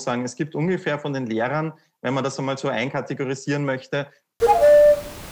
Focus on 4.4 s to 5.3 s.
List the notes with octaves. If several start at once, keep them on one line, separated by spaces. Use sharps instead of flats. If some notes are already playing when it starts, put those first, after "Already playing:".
A#4
G#5
F5
D5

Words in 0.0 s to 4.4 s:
sagen, es gibt ungefähr von den Lehrern, wenn man das einmal so einkategorisieren möchte,